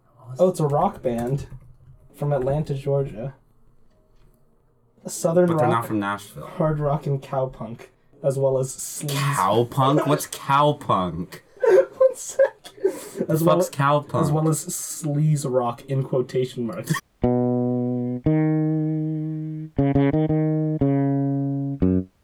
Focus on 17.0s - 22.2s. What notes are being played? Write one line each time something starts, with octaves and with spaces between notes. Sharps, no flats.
B2
D#3
C#3
C#3
D#3
D#3
C#3
F#2